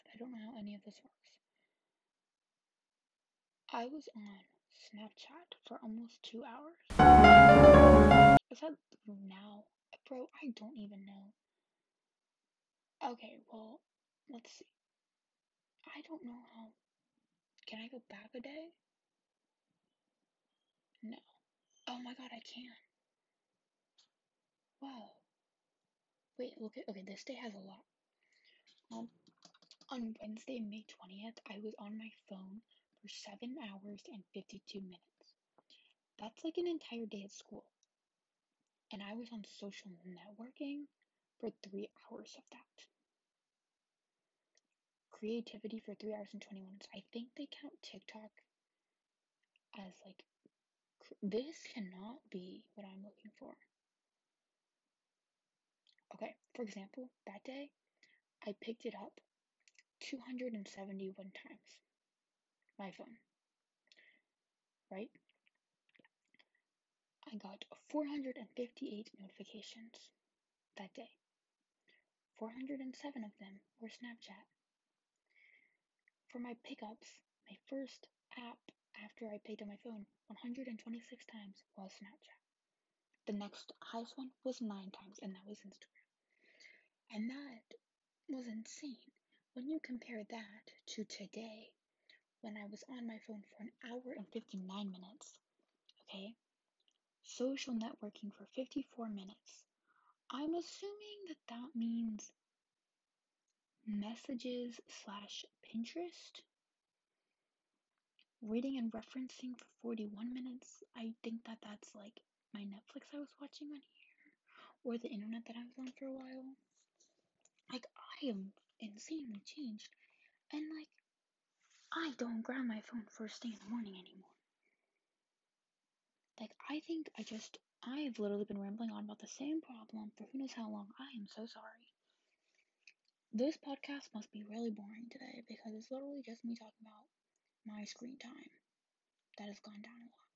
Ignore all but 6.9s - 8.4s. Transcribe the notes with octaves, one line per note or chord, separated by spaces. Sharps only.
D2 F#5
G#3
F5
C#3
D5
D2
D5
D2 C#5
G#3
C#3 F5